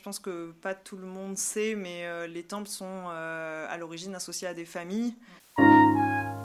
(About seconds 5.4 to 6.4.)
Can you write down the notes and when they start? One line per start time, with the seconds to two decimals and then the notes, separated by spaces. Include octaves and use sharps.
5.58 G#2 D#3 C#4 F4 A#5
5.95 G#5